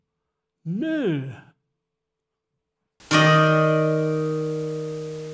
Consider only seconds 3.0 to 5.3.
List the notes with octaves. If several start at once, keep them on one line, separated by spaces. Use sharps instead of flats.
D#3 D5 D#5